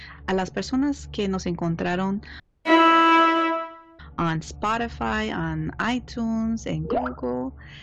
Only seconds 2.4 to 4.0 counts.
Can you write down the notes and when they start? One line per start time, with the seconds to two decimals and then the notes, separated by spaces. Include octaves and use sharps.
2.68 E4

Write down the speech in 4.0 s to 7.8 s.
en Spotify, en iTunes, en Google,